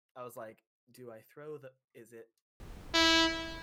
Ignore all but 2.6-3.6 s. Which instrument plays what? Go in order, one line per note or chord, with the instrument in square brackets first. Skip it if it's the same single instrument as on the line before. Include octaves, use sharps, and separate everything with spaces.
[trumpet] E4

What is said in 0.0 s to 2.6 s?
I was like do I throw the is it